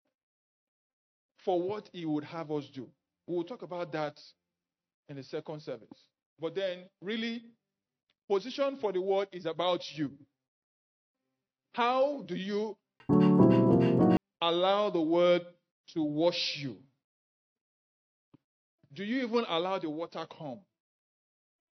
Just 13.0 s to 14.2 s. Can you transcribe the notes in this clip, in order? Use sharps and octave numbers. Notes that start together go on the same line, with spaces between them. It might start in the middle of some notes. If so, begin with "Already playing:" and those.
D3 F#3 A3
B2 G3 C4 E4
C3 F3 A#3
A2 F#3 A#3 D#4 F#4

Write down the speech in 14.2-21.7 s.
allow the word to wash you? Do you even allow the water come?